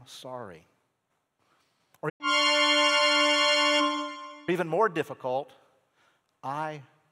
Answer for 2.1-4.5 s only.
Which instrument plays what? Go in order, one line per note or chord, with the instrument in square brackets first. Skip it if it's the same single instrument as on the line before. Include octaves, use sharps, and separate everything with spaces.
[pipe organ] D4 C6 C#6 F6